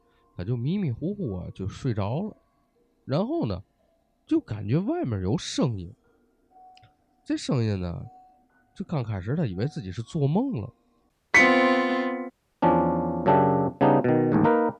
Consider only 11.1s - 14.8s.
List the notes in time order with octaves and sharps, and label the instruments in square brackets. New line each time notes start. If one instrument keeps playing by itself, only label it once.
[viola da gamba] B3 C4 F4 [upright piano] B6 C#7
[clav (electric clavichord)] E2 F3 C#4 D4
F#2 C#3 D4 G4 E5
C#3 G3 B3 D4 D#4
B2 D#3
A1 D#2 G#2
A#3 D#4 A#4 B4